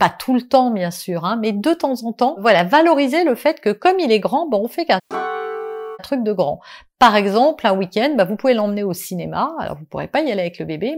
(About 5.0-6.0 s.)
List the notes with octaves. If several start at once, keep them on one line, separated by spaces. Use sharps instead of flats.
G4 A4 F#5 C#6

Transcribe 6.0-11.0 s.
truc de grand. Par exemple, un week-end, bah, vous pouvez l'emmener au cinéma. Alors, vous pourrez pas y aller avec le bébé,